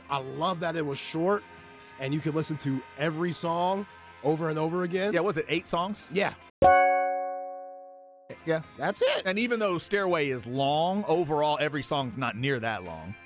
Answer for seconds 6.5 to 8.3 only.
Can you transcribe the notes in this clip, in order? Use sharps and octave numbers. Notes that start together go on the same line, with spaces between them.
C#5 F#5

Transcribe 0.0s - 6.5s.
I love that it was short and you could listen to every song over and over again. Yeah, was it eight songs? Yeah,